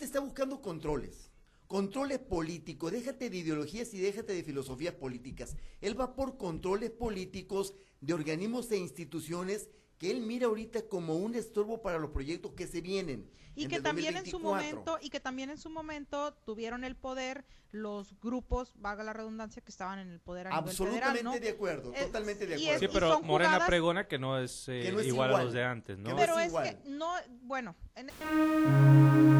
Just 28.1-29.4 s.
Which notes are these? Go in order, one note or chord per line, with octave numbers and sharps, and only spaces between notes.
D#4
D#4
C#3
C#3
C#3